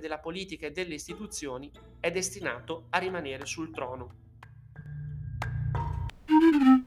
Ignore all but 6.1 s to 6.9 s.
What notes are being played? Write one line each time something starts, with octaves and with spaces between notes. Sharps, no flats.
D#4
E4
D4
C#4
C4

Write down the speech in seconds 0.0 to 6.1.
della politica e delle istituzioni, è destinato a rimanere sul trono.